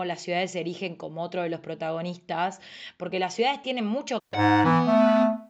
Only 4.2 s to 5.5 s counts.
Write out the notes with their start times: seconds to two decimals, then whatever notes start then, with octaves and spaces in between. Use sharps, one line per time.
4.34 G#2 F#5
4.65 E3 B3
4.87 A3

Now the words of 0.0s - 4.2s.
las ciudades se erigen como otro de los protagonistas, porque las ciudades tienen mucho